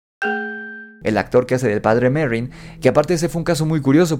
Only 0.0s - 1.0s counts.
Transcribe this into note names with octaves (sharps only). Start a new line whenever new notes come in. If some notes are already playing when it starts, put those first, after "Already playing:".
A3 G#4 G5 G6